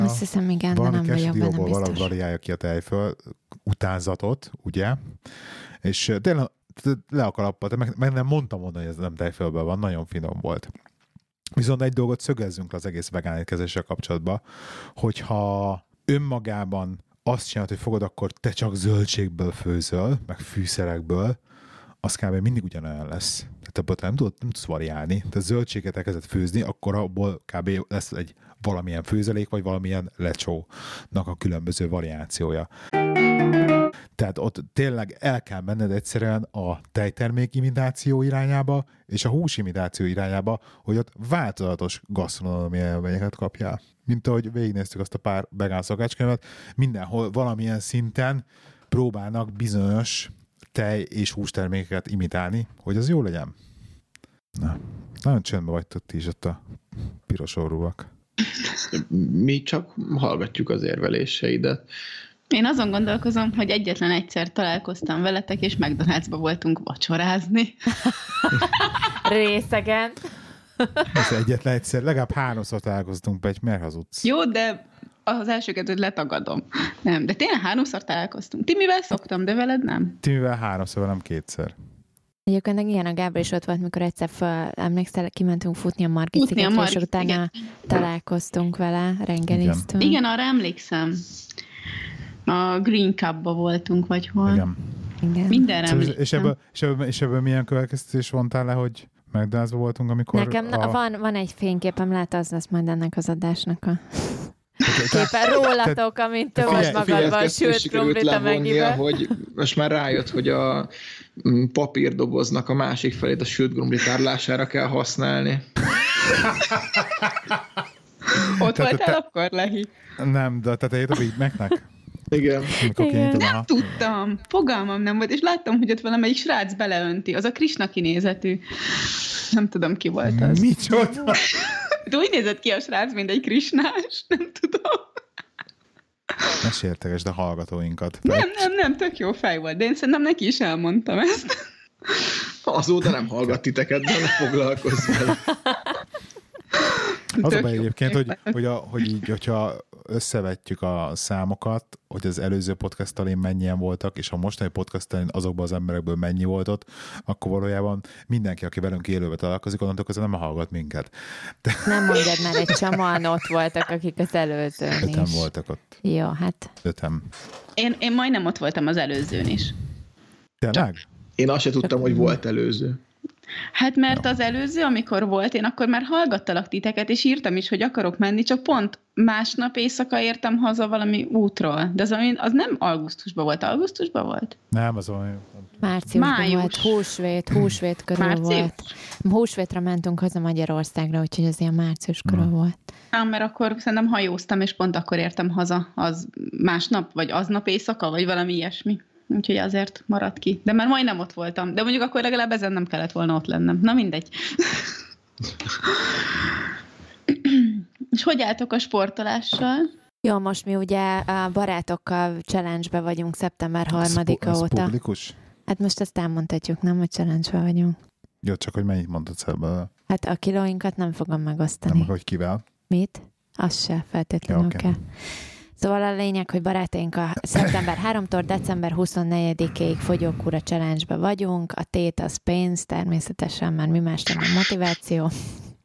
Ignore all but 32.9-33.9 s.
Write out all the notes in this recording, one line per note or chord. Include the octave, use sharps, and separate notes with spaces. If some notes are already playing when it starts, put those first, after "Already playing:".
D#3 G4
A#3 F#4
D#3 F4
E4
F#3
D#4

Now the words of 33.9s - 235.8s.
Tehát ott tényleg el kell menned egyszerűen a tejtermék imitáció irányába, és a hús imitáció irányába, hogy ott változatos gasztronómiai élményeket kapjál. Mint ahogy végignéztük azt a pár vegán szakácskönyvet, mindenhol valamilyen szinten próbálnak bizonyos tej és hústermékeket imitálni, hogy az jó legyen. Na, nagyon csöndben vagytok ti is ott a piros orrúak. Mi csak hallgatjuk az érveléseidet. Én azon gondolkozom, hogy egyetlen egyszer találkoztam veletek, és McDonald'sba voltunk vacsorázni. Részegen. Ez egyetlen egyszer, legalább háromszor találkoztunk be, egy miért hazudsz? Jó, de az első kettőt letagadom. Nem, de tényleg háromszor találkoztunk. Timivel szoktam, de veled nem. Timivel háromszor, nem kétszer. Egyébként igen, a Gábor is ott volt, mikor egyszer fel, emlékszel, kimentünk futni a Margit Futni a szigetre, és Margit utána sziget. találkoztunk vele, reggeliztünk. Igen, arra emlékszem. A Green Cup-ba voltunk, vagy hol. Igen. igen. Mindenre Szóval, emlékszem. és, ebből, és, ebből, és ebből milyen következtetés vontál le, hogy mcdonalds voltunk, amikor Nekem a... a... van, van egy fényképem, lehet az lesz majd ennek az adásnak a képen rólatok, amint te most magadban sült krumplit a megibe. hogy most már rájött, hogy a mm, papírdoboznak a másik felét a sült krumpli tárlására kell használni. Ott Tehát voltál te- akkor, Lehi? Nem, de a tetejét a Big? Igen. Igen. Nem tudtam. Fogalmam nem volt, és láttam, hogy ott valamelyik srác beleönti. Az a Krisna kinézetű. Nem tudom, ki volt az. Micsoda? De úgy nézett ki a srác, mint egy krisnás. Nem tudom. Ne sértegesd a hallgatóinkat. Nem, nem, nem, tök jó fej volt, de én szerintem neki is elmondtam ezt. Azóta nem hallgat titeket, de ne foglalkozz vele. Az a baj egyébként, hogy, hogy, a, hogy így, hogyha összevetjük a számokat, hogy az előző podcast elén mennyien voltak, és a mostani podcast elén azokban az emberekből mennyi volt ott, akkor valójában mindenki, aki velünk élőbe találkozik, onnantól közben nem hallgat minket. De Nem mondjad már, egy csomóan ott voltak, akik az előzőn öten is. voltak ott. Jó, hát Öten. Én, én majdnem ott voltam az előzőn is. Tényleg? Én azt se tudtam, hogy volt előző. Hát mert az előző, amikor volt, én akkor már hallgattalak titeket, és írtam is, hogy akarok menni, csak pont másnap éjszaka értem haza valami útról. De az, az nem augusztusban volt, augusztusban volt? Nem, az olyan... márciusban Május. volt, húsvét, húsvét körül Március? volt. Húsvétra mentünk haza Magyarországra, úgyhogy az ilyen március körül Hmm. volt. Ám, mert akkor szerintem hajóztam, és pont akkor értem haza, az másnap, vagy aznap éjszaka, vagy valami ilyesmi. Úgyhogy azért maradt ki. De már majdnem ott voltam. De mondjuk akkor legalább ezen nem kellett volna ott lennem. Na mindegy. és hogy álltok a sportolással? Jó, most mi ugye a barátokkal challenge-be vagyunk szeptember Ez pu- harmadika ez óta. publikus? Hát most ezt elmondhatjuk, nem, hogy challenge vagyunk. Jó, csak hogy mennyit mondtad ebből? Hát a kilóinkat nem fogom megosztani. Nem, hogy kivel? Mit? Az se feltétlenül Ja, ja, okay. kell. Szóval a lényeg, hogy barátaink a szeptember 3-tól december 24-ig fogyókúra challenge-be vagyunk. A tét az pénz, természetesen már mi más nem a motiváció.